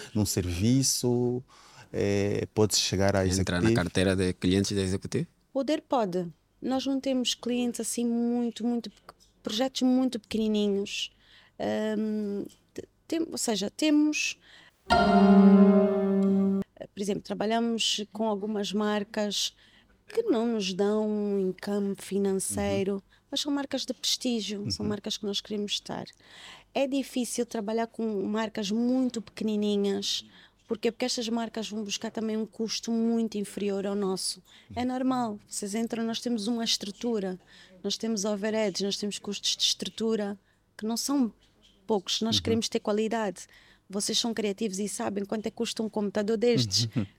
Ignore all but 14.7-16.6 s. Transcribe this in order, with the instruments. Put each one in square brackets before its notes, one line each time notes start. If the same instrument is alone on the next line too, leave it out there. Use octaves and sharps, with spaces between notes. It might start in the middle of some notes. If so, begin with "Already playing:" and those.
[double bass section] G3 [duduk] G#3 [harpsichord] F5 A#5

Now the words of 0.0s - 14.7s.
num serviço, é, pode chegar a entrar na carteira de clientes da executivo? Poder pode. Nós não temos clientes assim muito, muito projetos muito pequenininhos. Um, tem, ou seja, temos